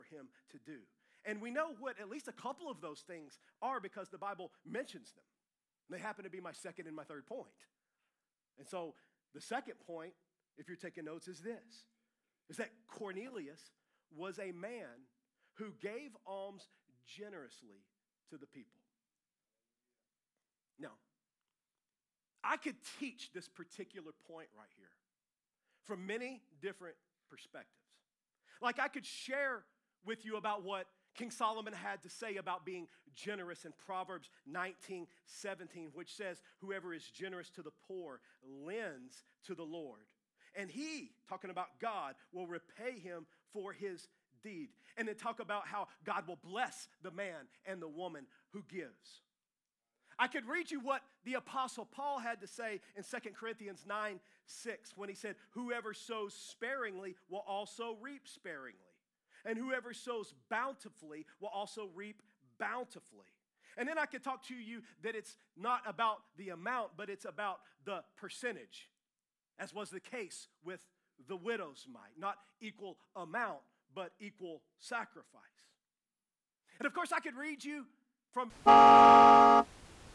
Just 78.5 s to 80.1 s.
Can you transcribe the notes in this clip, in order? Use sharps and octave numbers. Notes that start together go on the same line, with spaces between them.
A#3 C#4 G#4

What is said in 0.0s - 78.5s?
him to do. And we know what at least a couple of those things are because the Bible mentions them. they happen to be my second and my third point. And so the second point, if you're taking notes, is this is that Cornelius was a man who gave alms generously to the people. Now, I could teach this particular point right here from many different perspectives. Like I could share with you about what King Solomon had to say about being generous in Proverbs 19 17, which says, Whoever is generous to the poor lends to the Lord. And he, talking about God, will repay him for his deed. And then talk about how God will bless the man and the woman who gives. I could read you what the Apostle Paul had to say in 2 Corinthians 9 6 when he said, Whoever sows sparingly will also reap sparingly. And whoever sows bountifully will also reap bountifully. And then I could talk to you that it's not about the amount, but it's about the percentage, as was the case with the widow's mite. Not equal amount, but equal sacrifice. And of course, I could read you from